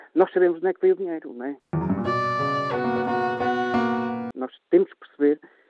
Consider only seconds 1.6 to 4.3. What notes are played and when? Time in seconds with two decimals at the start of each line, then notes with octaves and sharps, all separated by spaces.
1.73 E2
1.81 F#2
1.90 G2
1.98 A#2
2.05 B2 D5
2.39 C#3
2.73 B3 F#4
2.84 A#3
2.96 B3
3.07 A#3 F#4
3.40 B3 F#4
3.74 A#3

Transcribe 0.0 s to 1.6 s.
nós sabemos onde é que veio o dinheiro, não é?